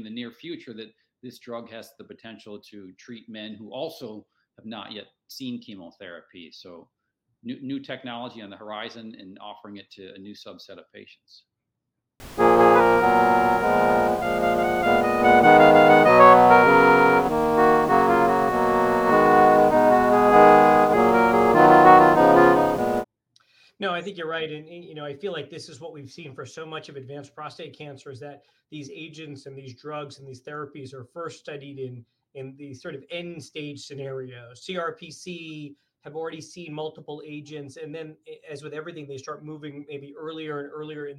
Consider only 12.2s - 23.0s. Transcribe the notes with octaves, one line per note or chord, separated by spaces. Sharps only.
A#2 F3 A#3 G#4
G#4
B4
A#4
A#2 F#3 B3
A#2 F3 G#3 B3
A#2 F3 G#3 F5
F5
F5
F#5
A#2 G#3 B3 F5
D#5
F#5
D#3 G#3 B3 F#5
F5
F5
F#5
B2 F#3 B3 D#5
C#5
A#4
C#3 F#3 B3
D#3 A#3
F#4
C#3 F#3 A#3 F#4
F4
F#4
B2 F#3 A#3
D#3 G#3 B3
B2 G#3 B3 D#4
F#4
G#4
D#3 G#3 B3
A#2 F#3 A#3 G#4
A#4
G#4
D#3 F#3 B3 F4
F4
F#4
F4
C#3 F3 B3 D#4
F4
D#4
A#2 G#3 B3